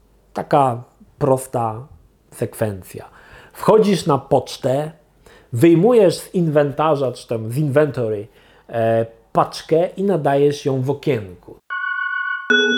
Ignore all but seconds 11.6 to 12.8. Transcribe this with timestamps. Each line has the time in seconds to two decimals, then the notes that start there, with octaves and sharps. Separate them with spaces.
11.70 C#6 F#6
12.50 B3 G#4 A4 F#6